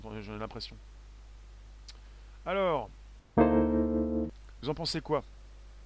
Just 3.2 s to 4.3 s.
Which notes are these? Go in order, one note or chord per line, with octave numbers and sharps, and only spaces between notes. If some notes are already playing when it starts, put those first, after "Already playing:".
D2 A#3 D#4 E4 A4 C5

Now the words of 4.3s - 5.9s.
vous en pensez quoi?